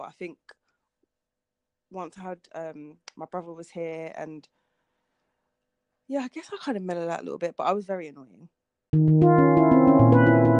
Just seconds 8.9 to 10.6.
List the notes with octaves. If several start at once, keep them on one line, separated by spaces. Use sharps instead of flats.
D#3
D#3
F4
C#4
E4
C4
C#4
A#2
B4
E4
E4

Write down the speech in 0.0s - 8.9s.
I think once I had um, my brother was here and yeah, I guess I kind of mellowed out a little bit, but I was very annoying.